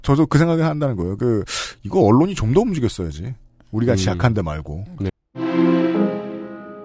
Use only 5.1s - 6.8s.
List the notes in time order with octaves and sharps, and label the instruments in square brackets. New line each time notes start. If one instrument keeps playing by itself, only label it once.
[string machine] C3 F3 C4 E4
[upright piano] G#3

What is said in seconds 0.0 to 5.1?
저도 그 생각을 한다는 거예요. 그 이거 언론이 좀더 움직였어야지. 우리 같이 음. 약한데 말고. 네.